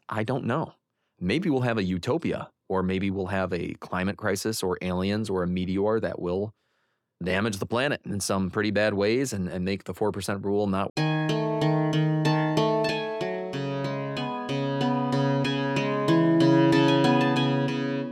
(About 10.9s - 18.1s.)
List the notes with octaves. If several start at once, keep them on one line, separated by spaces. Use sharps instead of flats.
D#3 G#5
A3
D#3
D#3
D#3 A5
A3
A3 G#5 A5
F#3
C#3
G#3
B3 G#5
C#3
B3
C#3
C#3 G#5
G#3
E3
C#3
C#3 A5
G#5
B3 G#5
A5
C#3 G#5
C#3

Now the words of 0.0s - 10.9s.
I don't know. Maybe we'll have a utopia, or maybe we'll have a climate crisis, or aliens, or a meteor that will damage the planet in some pretty bad ways and, and make the 4% rule not